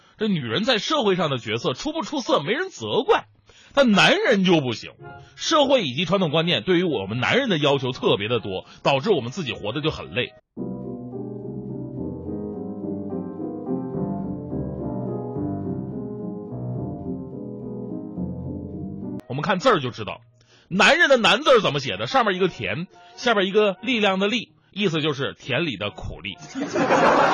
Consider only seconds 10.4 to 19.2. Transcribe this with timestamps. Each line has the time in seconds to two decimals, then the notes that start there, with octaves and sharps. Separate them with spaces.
10.57 C2 C3 G3 B3 F4
10.84 B2 B3 F4
11.12 B2 G#3 D4 G4
11.40 C2 B2 G#3
11.69 C2 B2 G3 D4
11.97 F2 C3 D#3 B3
12.25 G#2 D#3 G#3 B3 D#4
12.53 G#2 G3 C4
12.82 G2 D#3 G#3 D4 G4
13.10 G#2 F3 C4 G4
13.37 G#2 D#3 B3 F4
13.66 C3 F3 C4 G4
13.94 G1 G2 F3
14.22 F1 F2 D3
14.50 D2 C3 D#3 G3
14.79 B1 B2 G3 D4 F4
15.07 B2 B3 F4 G#4
15.35 G1 G2 D3
15.63 C2 C3 F3
15.92 B2 G#3 C4
16.19 G#2 F3 G#3
16.47 B1 B2 B3
16.75 G1 F2 D#3 G3 D4
17.04 C3 F3 C4 G4
17.32 B2 G#3 B3 D4
17.60 B1 B2 G#3 B3
17.88 G#2 F3 C4 D#4
18.16 F1 F2 C3 F3 B3
18.45 G1 F2 D3 G#3 B3
18.73 G1 G2 D#3
19.01 B2 G3 D4